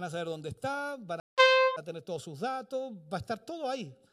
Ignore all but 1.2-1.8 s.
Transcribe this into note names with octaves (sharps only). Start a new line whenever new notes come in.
C5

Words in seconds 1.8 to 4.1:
a tener todos sus datos, va a estar todo ahí.